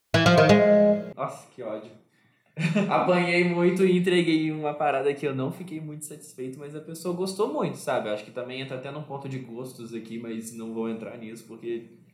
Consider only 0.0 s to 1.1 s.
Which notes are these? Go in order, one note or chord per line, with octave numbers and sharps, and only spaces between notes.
E3
F3
D#3
G#3